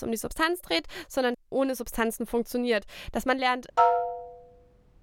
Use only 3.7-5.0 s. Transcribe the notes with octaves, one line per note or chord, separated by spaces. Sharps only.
B4 F5 F#5 A#5 E6 F6